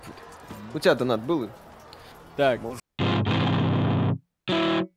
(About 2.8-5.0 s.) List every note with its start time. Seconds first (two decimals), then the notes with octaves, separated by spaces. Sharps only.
3.00 G#2 C3 F3
3.26 G#2 C3 E3
4.49 F#3 E4